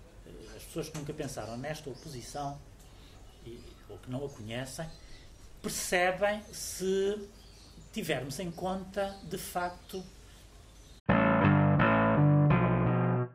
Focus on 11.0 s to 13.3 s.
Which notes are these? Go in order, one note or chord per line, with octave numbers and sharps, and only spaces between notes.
A1 G3
G2 D3
A1
G2 D3
B1 F3
B2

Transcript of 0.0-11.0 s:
eh, as pessoas que nunca pensaram nesta oposição ou que não a conhecem, percebem se tivermos em conta, de facto,